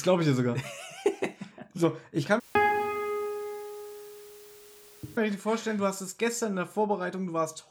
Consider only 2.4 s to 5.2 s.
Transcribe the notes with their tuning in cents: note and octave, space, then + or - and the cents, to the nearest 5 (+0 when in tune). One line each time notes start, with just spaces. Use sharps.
G#4 +0 G#5 +0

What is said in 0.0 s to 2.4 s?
glaube ich dir sogar. So, ich kann